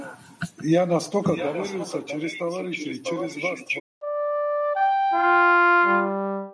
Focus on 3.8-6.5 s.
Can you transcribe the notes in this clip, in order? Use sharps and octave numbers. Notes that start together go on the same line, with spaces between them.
D5
G5
F4
G3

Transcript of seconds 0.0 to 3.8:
я настолько доверился через товарищей, через вас,